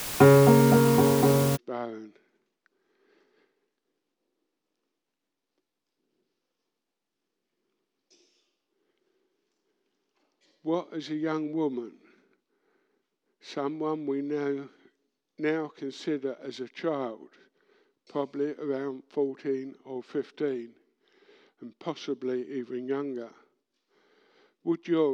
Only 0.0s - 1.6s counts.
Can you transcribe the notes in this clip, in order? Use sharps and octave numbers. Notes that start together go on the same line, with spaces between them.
C#3
A#3
A#3
C#3
C#3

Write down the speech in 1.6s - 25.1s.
barren. What as a young woman, someone we now now consider as a child, probably around 14 or 15, and possibly even younger, would your